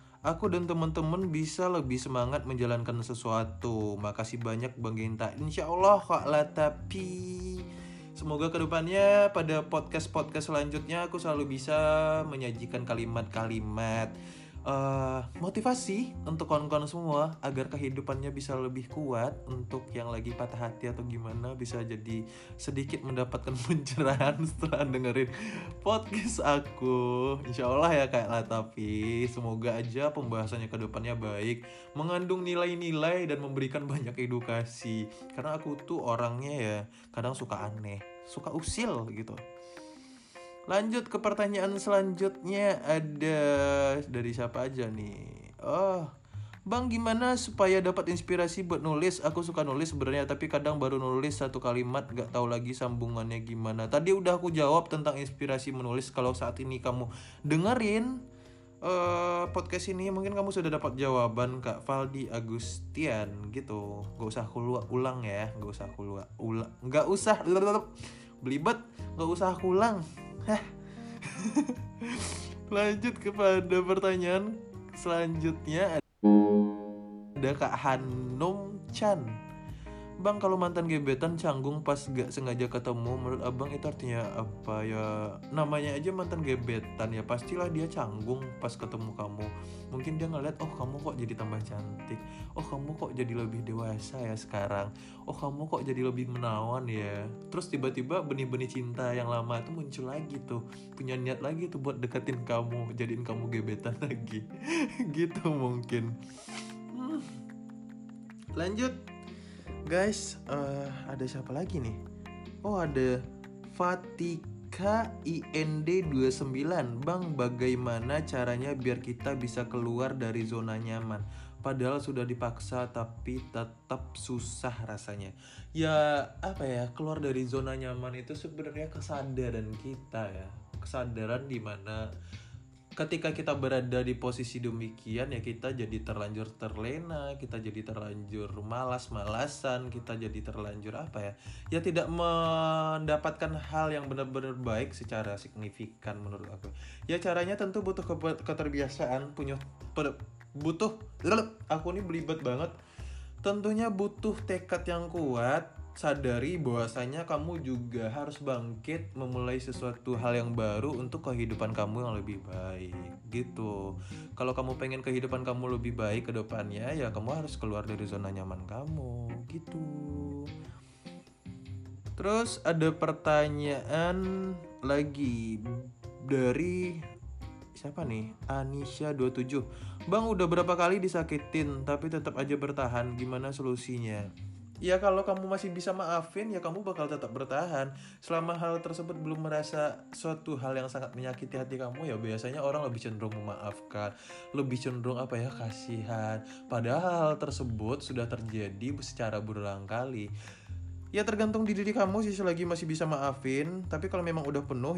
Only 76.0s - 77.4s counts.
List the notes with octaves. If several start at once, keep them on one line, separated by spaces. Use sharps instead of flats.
G#2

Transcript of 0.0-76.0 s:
aku dan teman-teman bisa lebih semangat menjalankan sesuatu. Makasih banyak Bang Genta. Insya Allah Kak Latapi. Semoga ke depannya pada podcast-podcast selanjutnya aku selalu bisa menyajikan kalimat-kalimat uh, motivasi untuk kawan-kawan semua agar kehidupannya bisa lebih kuat untuk yang lagi patah hati atau gimana bisa jadi sedikit mendapatkan pencerahan setelah dengerin podcast aku. Insya Allah ya kayak lah tapi semoga aja pembahasannya ke depannya baik mengandung nilai-nilai dan memberikan banyak edukasi. Karena aku tuh orangnya ya kadang suka aneh suka usil gitu Lanjut ke pertanyaan selanjutnya ada dari siapa aja nih? Oh, Bang gimana supaya dapat inspirasi buat nulis? Aku suka nulis sebenarnya tapi kadang baru nulis satu kalimat gak tahu lagi sambungannya gimana. Tadi udah aku jawab tentang inspirasi menulis. Kalau saat ini kamu dengerin uh, podcast ini mungkin kamu sudah dapat jawaban Kak Valdi Agustian gitu. Gak usah aku ulang ya, gak usah aku ulang, gak usah belibet, gak usah aku ulang. Lanjut kepada pertanyaan selanjutnya